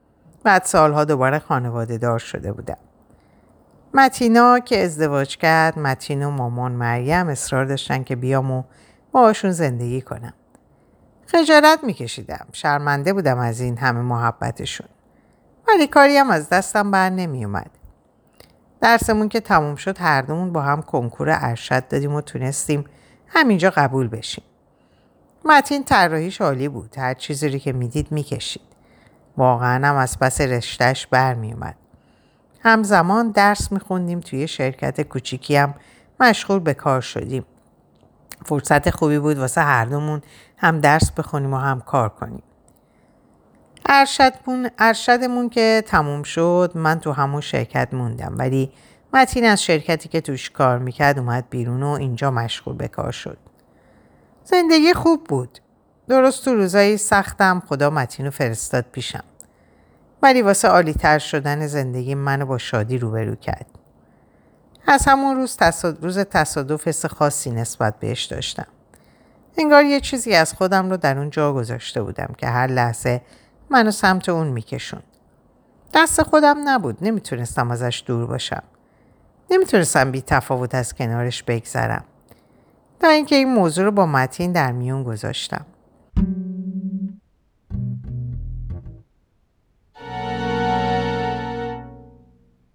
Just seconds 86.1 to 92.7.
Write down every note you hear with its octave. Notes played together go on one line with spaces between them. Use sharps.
F#3 G3
G2 B2
D2 B2
E1
F2
A1 D#3
B1 A#3 C#4 A4 A#4 F#5